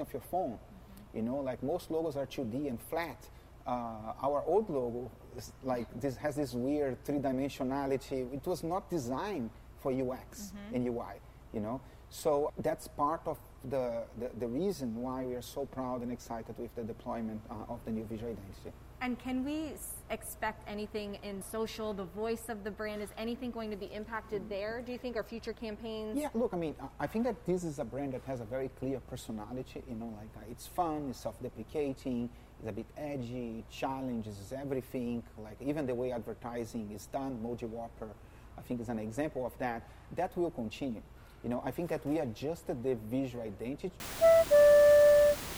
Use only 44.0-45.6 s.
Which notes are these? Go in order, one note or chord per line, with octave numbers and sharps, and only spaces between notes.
E5
D5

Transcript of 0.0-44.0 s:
of your phone. You know like most logos are 2d and flat uh, our old logo is like this has this weird three dimensionality. It was not designed for UX and UI, you know. So that's part of the, the, the reason why we are so proud and excited with the deployment uh, of the new visual identity. And can we expect anything in social, the voice of the brand? Is anything going to be impacted there, do you think, or future campaigns? Yeah, look, I mean, I- think that this is a brand that has a very clear personality. You know, like uh, it's fun, it's self-deprecating, it's a bit edgy, it challenges everything. Like even the way advertising is done, Moldy Whopper, I think is an example of that. That will continue. You know, I think that we adjusted the visual identity